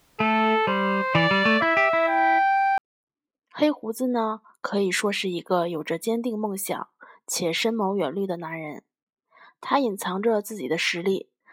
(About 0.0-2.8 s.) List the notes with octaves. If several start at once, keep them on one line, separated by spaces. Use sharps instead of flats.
A3 A4
G3 C5
E3 D5
G3
A3
E4 E5
G4
E4
G5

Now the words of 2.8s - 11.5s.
黑胡子呢，可以说是一个有着坚定梦想且深谋远虑的男人。他隐藏着自己的实力，